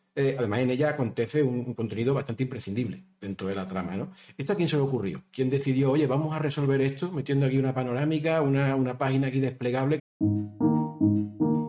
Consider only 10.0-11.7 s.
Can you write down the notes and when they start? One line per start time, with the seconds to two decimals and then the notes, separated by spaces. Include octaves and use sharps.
10.21 G#2
10.60 D#3 A#3
11.01 G#2
11.40 D#3 A#3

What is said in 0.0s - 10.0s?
eh, además, en ella acontece un, contenido bastante imprescindible dentro de la trama, ¿no? ¿Esto a quién se le ocurrió? ¿Quién decidió, oye, vamos a resolver esto metiendo aquí una panorámica, una, página aquí desplegable